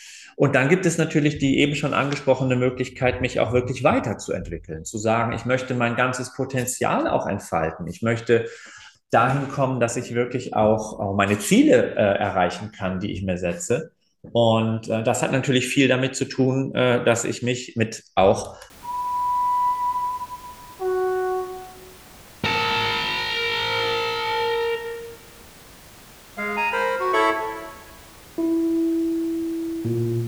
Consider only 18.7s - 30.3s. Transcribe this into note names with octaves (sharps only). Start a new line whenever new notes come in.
B5
F#4
A#4 A5
G#3 F5
G#5 A#5
A#4 C5 B5
F#4
E4 A4 C#5 E5 B5 C#6
E4
A#2